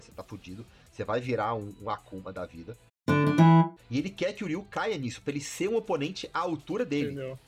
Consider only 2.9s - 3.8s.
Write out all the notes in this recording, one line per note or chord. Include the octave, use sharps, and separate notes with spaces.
D3 D4
D4
E3 E4